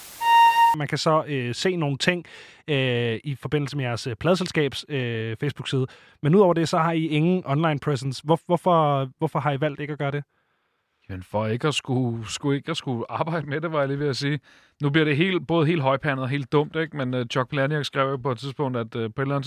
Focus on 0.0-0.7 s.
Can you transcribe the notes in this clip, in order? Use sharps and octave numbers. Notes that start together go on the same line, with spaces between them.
A#5